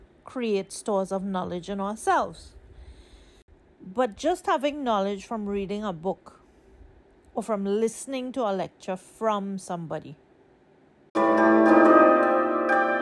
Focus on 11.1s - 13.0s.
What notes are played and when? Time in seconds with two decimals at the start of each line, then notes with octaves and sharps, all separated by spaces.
11.15 A2 E3 G3 D5
11.37 A3 G4
11.66 A#2 C4 D#4 G4
11.85 C5 D5 D#5
12.23 E5
12.69 D5 G5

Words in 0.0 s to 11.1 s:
create stores of knowledge in ourselves. But just having knowledge from reading a book or from listening to a lecture from somebody